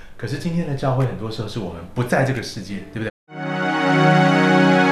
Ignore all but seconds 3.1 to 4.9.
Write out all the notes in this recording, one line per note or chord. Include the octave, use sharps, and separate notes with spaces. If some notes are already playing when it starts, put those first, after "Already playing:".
D#3 F#3 C#4 F#5
G#5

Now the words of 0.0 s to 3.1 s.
可是今天的教会很多时候是我们不在这个世界，对不对？